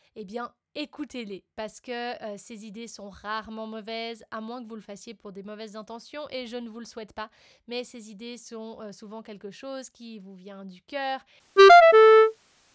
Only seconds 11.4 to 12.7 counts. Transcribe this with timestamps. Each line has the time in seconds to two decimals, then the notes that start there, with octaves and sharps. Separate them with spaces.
11.58 G4
11.70 F5
11.81 E5
11.93 A4